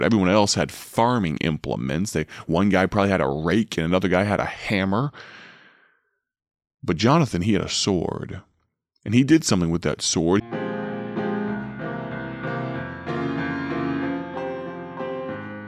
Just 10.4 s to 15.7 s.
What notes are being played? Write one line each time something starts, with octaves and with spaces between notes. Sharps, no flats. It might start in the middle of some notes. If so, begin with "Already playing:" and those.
Already playing: A#2
F3 G#3 C4 G4
A#2
F3 G#3 C4 G4
C2
C3 E3 A#3
C2
C3 E3 A#3
F2
C#3 E3 A#3 F4
F2
C#3 E3 A#3 F4
F3
C4 G4 C5
F3
C4 G4 C5
G#2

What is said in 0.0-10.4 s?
Everyone else had farming implements. They, one guy probably had a rake and another guy had a hammer. But Jonathan, he had a sword. And he did something with that sword.